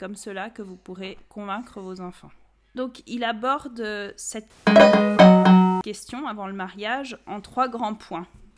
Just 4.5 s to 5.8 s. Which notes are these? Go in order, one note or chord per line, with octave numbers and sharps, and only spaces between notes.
G#3
E5
B4 D#5
G#3
F#3 D#5 F#5
F#3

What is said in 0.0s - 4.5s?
comme cela que vous pourrez convaincre vos enfants. Donc il aborde cette